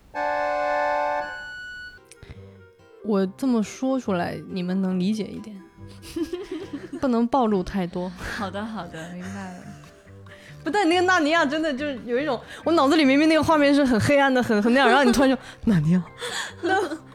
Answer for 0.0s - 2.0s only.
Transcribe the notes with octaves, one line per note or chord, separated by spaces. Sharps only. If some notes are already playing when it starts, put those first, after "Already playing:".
D4 C5 D5 F#5 G#5 A5
F#6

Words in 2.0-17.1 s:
我这么说出来，你们能理解一点，不能暴露太多。好的，好的，明白了。不但那个纳尼亚真的就是有一种，我脑子里明明那个画面是很黑暗的，很很那样，然后你突然就 纳尼亚，